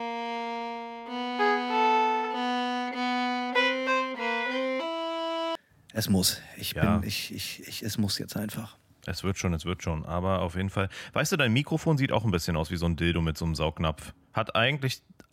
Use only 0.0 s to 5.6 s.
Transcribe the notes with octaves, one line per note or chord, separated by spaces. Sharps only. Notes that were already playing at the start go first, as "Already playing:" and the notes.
Already playing: A#3
B3
G#4
A4
B3
B3
C4 B4
C5
A#3 B4
C4
E4